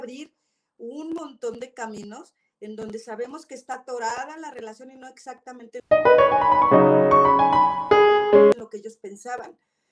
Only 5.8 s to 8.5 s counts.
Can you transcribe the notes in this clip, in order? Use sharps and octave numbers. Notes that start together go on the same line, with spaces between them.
D#5
B4
C#5
G#5
B5
B5
C#6
C#3 F#3 D#4
C#6
B5
G#5
B5
G#4
G#3 C#4